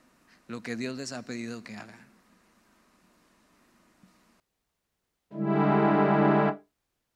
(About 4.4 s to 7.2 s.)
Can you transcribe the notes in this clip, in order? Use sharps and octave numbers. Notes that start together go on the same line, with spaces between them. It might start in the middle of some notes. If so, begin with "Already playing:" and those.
D3 G3 G#3 E4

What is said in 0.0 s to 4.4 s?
lo que Dios les ha pedido que hagan.